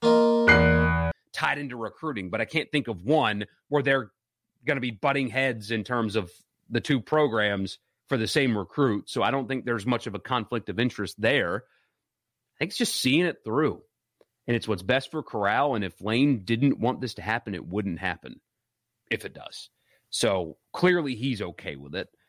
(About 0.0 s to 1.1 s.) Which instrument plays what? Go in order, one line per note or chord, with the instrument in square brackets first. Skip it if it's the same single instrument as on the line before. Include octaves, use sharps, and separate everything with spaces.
[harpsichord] A#3 F4 D#5
[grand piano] E2 F#6 C7